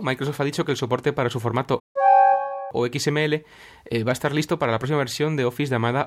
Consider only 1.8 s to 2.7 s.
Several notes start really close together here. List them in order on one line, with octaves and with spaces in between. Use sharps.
C#5 G5 G#5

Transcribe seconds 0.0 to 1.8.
Microsoft ha dicho que el soporte para su formato